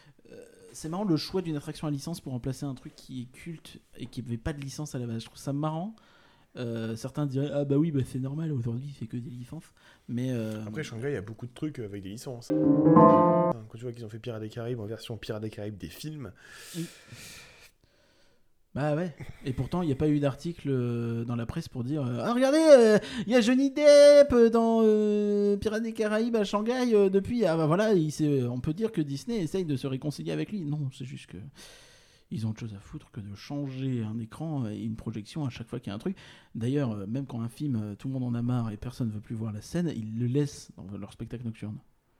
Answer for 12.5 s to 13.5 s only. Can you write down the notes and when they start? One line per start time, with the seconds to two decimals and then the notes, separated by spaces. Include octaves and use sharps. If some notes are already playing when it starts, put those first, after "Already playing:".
Already playing: D#3 D4 G4 C5
12.63 D3
12.74 D#3
12.85 E3
12.96 F3 C5 E5 A5 C6